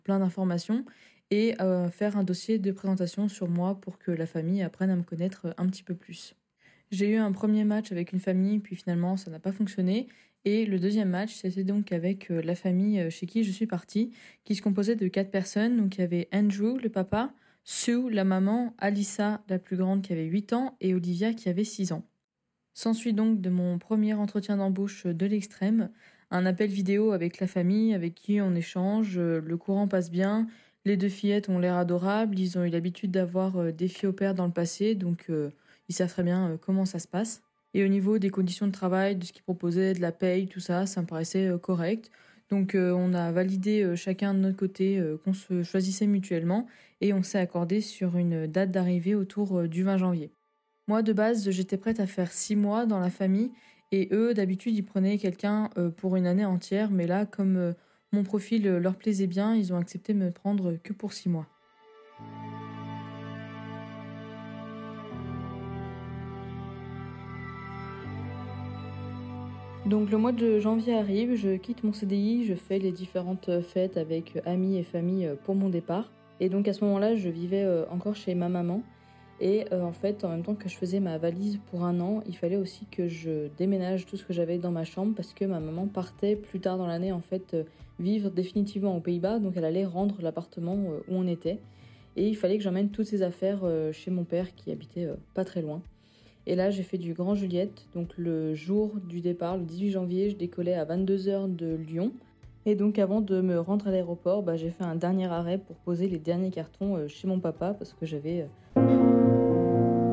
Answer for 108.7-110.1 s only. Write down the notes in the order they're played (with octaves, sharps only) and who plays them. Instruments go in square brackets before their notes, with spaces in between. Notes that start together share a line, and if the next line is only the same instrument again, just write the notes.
[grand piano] A#2 [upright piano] C4
[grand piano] A#3
A#2
F3
A#2